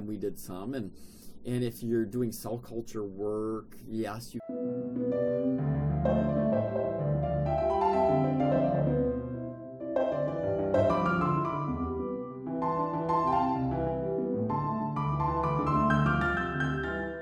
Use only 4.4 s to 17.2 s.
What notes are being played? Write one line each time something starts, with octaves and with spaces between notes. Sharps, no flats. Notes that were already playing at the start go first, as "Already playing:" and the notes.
Already playing: E5
B3
B2
B2
B3
C3 D5
C3
C3
D2
D2
F3
A3 C5
D3
D5
A3
A2 C5 E5
G3
C5 E5
E3
D2 D5
F3
D5 F5
D2
F4 E5 G5
E5 G5
G3
G5 B5
G3 F5 A5
F2 E5 G5
D3
C4
D3 D5 F5
F3 C5 E5
D5
D2 C5
B3
B2
B2
E4
E4
C3
E4 D5
C4 C5 E5
D3 D5
E3 D5
G2
G2
G2 C5 E5
F3 B5 D6
F3 D6 F6
D3 C6 E6
E4
B5 D6
D3
E2
G3
B3
C3
C3
E3
E3 A5 C6
D4
E3
E4 A5 C6
C3 G5
F5 A5
C3
C2
E3
E3
G3
B3
A2
D3 A5 C6
A3
D3
D2 B5 D6
E3
A5 C6
E3
D2 B5 D6
D3
C6 E6
A3
D2 E6 G6
F3 D6 F6
F3 F6 A6
C3 E6 G6
D2
E6 G6
G3
E3 F6 A6
E3